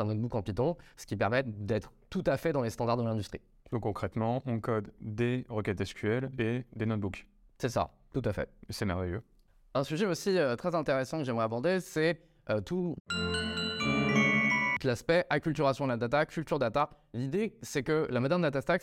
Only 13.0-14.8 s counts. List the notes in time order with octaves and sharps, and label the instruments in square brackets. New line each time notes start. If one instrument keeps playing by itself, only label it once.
[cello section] F2 F3 A3 [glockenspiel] F6 F7
[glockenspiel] F#6 F#7
F6 F7
[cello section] D2 C#3 G#3 [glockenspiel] D6 D7
[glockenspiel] B6
C#6 C#7
B5 B6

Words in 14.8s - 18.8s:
l'aspect acculturation de la data, culture data. L'idée, c'est que la Modern Data Stack,